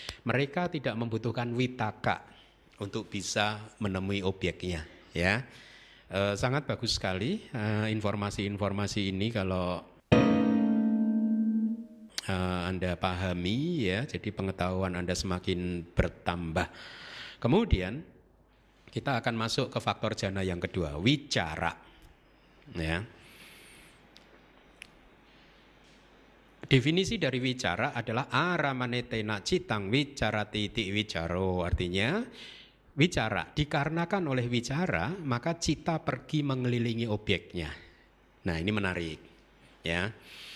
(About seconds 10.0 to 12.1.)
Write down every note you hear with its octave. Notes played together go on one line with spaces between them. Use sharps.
A3 A#3 C#4 D#4 B4 D#5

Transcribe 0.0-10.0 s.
mereka tidak membutuhkan witaka untuk bisa menemui objeknya, ya. Uh, sangat bagus sekali eh, informasi-informasi uh, ini kalau